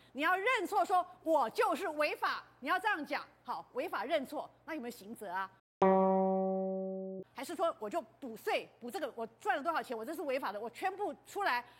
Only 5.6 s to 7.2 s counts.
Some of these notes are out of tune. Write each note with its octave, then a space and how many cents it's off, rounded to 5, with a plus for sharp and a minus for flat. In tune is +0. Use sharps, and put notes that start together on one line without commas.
F#3 +45